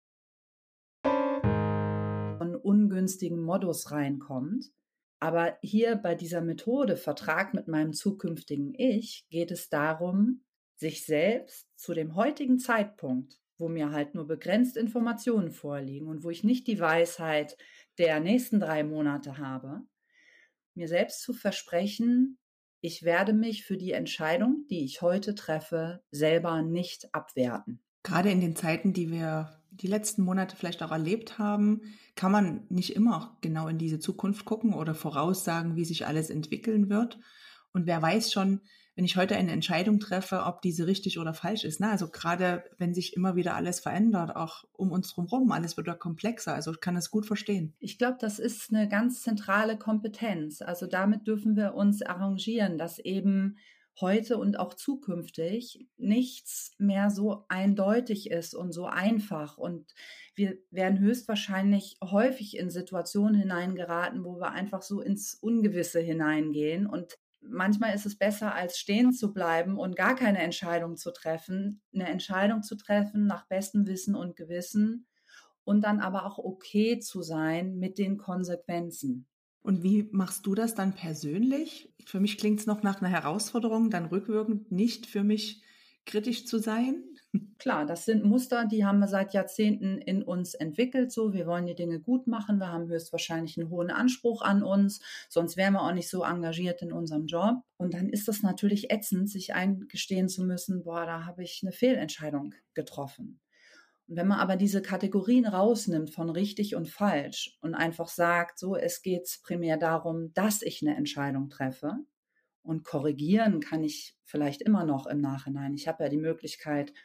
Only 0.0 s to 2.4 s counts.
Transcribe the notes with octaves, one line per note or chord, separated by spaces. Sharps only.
C#4 D4 C5 D5 A5 B5
G#2 D#3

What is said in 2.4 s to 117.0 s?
einen ungünstigen Modus reinkommt. Aber hier bei dieser Methode Vertrag mit meinem zukünftigen Ich geht es darum, sich selbst zu dem heutigen Zeitpunkt wo mir halt nur begrenzt Informationen vorliegen und wo ich nicht die Weisheit der nächsten drei Monate habe, mir selbst zu versprechen, ich werde mich für die Entscheidung, die ich heute treffe, selber nicht abwerten. Gerade in den Zeiten, die wir die letzten Monate vielleicht auch erlebt haben, kann man nicht immer genau in diese Zukunft gucken oder voraussagen, wie sich alles entwickeln wird. Und wer weiß schon, wenn ich heute eine Entscheidung treffe, ob diese richtig oder falsch ist. Ne? Also gerade wenn sich immer wieder alles verändert, auch um uns drumherum, alles wird ja komplexer. Also ich kann es gut verstehen. Ich glaube, das ist eine ganz zentrale Kompetenz. Also damit dürfen wir uns arrangieren, dass eben heute und auch zukünftig nichts mehr so eindeutig ist und so einfach. Und wir werden höchstwahrscheinlich häufig in Situationen hineingeraten, wo wir einfach so ins Ungewisse hineingehen und manchmal ist es besser, als stehen zu bleiben und gar keine Entscheidung zu treffen, eine Entscheidung zu treffen nach bestem Wissen und Gewissen und dann aber auch okay zu sein mit den Konsequenzen. Und wie machst du das dann persönlich? Für mich klingt es noch nach einer Herausforderung, dann rückwirkend nicht für mich kritisch zu sein. Klar, das sind Muster, die haben wir seit Jahrzehnten in uns entwickelt. So, wir wollen die Dinge gut machen. Wir haben höchstwahrscheinlich einen hohen Anspruch an uns. Sonst wären wir auch nicht so engagiert in unserem Job. Und dann ist das natürlich ätzend, sich eingestehen zu müssen, boah, da habe ich eine Fehlentscheidung getroffen. Und wenn man aber diese Kategorien rausnimmt von richtig und falsch und einfach sagt, so, es geht primär darum, dass ich eine Entscheidung treffe, und korrigieren kann ich vielleicht immer noch im Nachhinein. Ich habe ja die Möglichkeit,